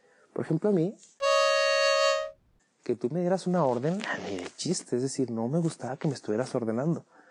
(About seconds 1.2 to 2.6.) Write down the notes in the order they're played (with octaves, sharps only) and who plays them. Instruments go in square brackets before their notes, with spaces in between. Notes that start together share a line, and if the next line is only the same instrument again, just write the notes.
[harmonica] C#5 D#5